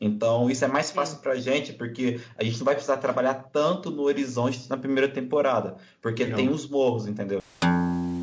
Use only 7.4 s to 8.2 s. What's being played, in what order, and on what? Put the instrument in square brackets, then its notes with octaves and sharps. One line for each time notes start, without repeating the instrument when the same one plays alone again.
[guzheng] F2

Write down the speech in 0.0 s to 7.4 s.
Então isso é mais fácil pra gente, porque a gente não vai precisar trabalhar tanto no horizonte na primeira temporada, porque Não. tem os morros, entendeu?